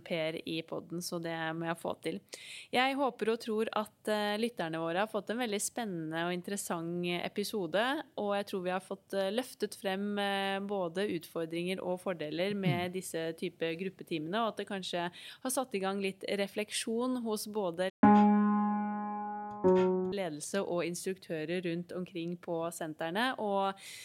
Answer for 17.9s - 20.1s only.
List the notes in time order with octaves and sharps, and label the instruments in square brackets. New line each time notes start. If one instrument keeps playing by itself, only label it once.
[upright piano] G#3
F#3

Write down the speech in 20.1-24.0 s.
ledelse og instruktører rundt omkring på sentrene. Og